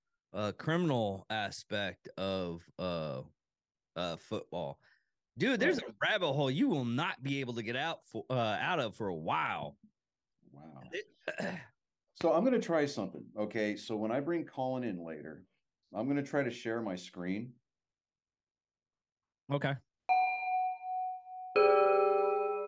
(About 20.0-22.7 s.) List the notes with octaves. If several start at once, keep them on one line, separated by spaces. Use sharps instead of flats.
F#5
G3 G#4 E6 D#7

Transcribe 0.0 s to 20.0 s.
uh criminal aspect of uh uh football. Dude, there's a rabbit hole you will not be able to get out for uh out of for a while. Wow. So I'm going to try something. Okay. So when I bring Colin in later, I'm going to try to share my screen okay.